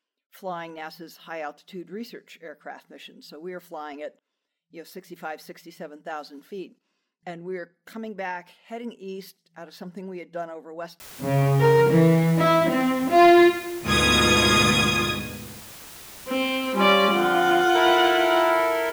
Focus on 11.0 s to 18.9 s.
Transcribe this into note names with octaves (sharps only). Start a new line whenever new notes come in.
C#3
A#4
E3
E4
C4
F4
D2 G#2 B2 F4 D#6 G#6
C4
G3 C#4 F4 D5
D3 F3 C4 F4 F#5
E4 A4 A#4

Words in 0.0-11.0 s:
flying NASA's high altitude research aircraft mission. So we were flying at you know 65, 67,000 feet. And we were coming back, heading east out of something we had done over West